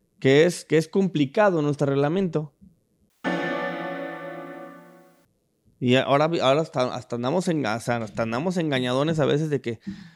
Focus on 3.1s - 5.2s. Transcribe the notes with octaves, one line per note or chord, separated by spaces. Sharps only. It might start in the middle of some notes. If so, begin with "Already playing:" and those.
E3 F3 B3 C#4 D4